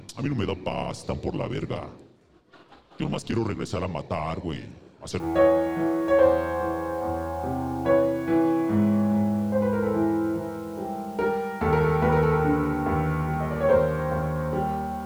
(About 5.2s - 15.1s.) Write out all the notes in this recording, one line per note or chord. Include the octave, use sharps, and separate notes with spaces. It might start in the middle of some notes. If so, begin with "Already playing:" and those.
Already playing: E2 E3
E3 C#5 D#5
E3
C#5
E2 C5 D5
E3
E2
C3
E3 B4 C#5
E3
G#2
G#2
G#2 C5
B4
A#4
A4 B4
E3
E3
G3
G3 A#4
D#2 A4
A#4
A4
D#2 B4
A#4
A4
A#4
D3
D#2
G3
D#5
D5
C#5
D#2 A#4 C5
D#2
G3